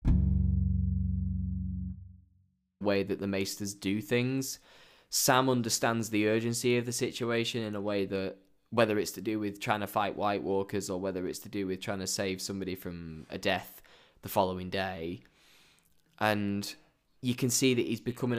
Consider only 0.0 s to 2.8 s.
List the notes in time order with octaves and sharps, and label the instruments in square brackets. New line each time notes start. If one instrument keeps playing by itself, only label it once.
[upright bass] C#2 F#2